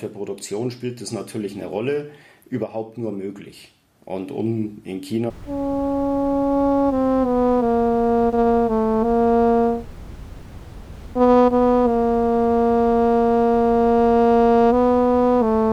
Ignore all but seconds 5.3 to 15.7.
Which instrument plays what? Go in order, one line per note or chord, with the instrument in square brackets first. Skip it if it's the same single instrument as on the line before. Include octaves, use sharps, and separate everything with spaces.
[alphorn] C#4
C4
B3
A#3
A#3
A3
A#3
B3
B3
A#3
B3
A3